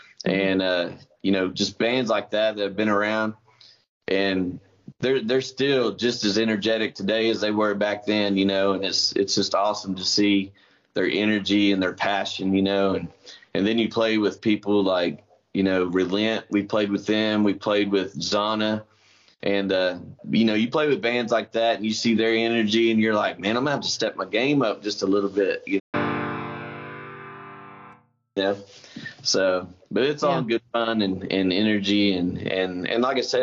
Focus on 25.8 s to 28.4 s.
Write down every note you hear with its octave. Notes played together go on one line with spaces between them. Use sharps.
G2 A#2 D3